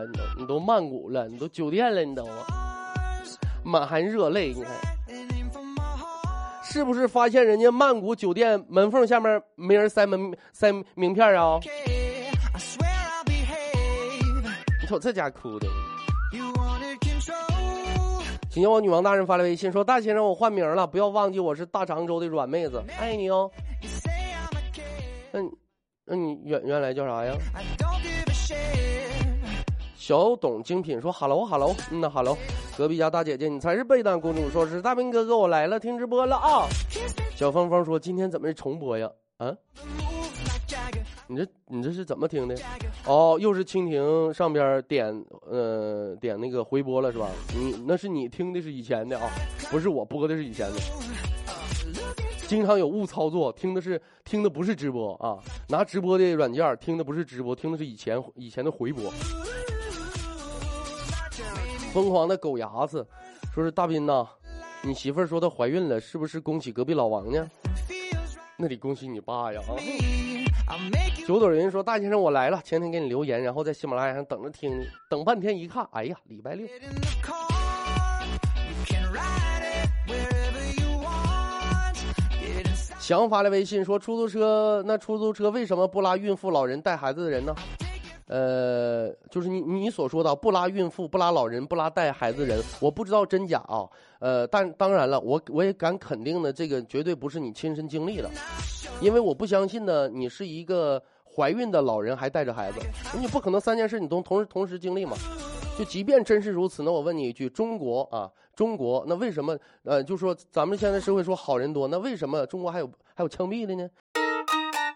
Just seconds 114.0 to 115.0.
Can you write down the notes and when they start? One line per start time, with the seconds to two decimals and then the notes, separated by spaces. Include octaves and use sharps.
114.15 D#4 A4 A#4
114.48 D#4 A#5 D#6
114.73 D4 A5 A#5